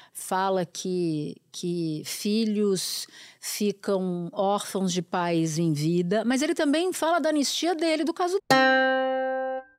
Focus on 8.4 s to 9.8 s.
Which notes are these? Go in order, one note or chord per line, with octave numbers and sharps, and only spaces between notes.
C4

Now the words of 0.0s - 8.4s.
fala que, que filhos ficam órfãos de pais em vida, mas ele também fala da anistia dele, do caso